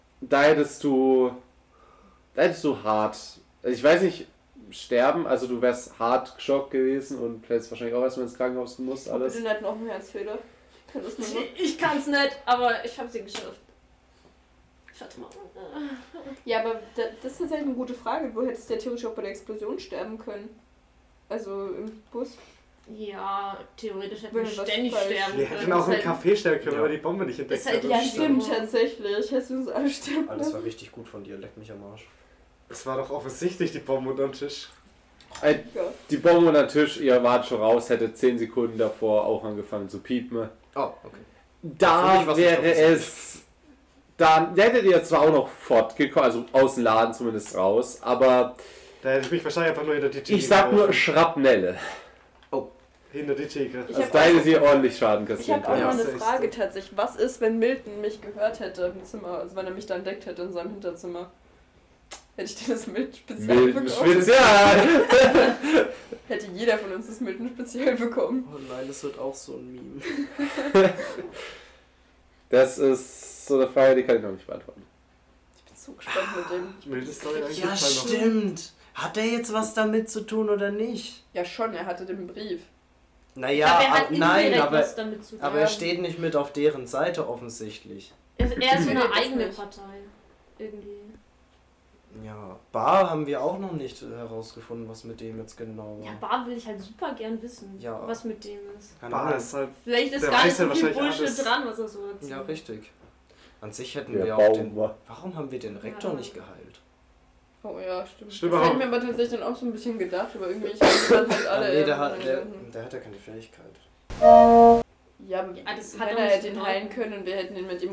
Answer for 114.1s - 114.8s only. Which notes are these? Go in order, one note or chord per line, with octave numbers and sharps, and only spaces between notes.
A#3 D#5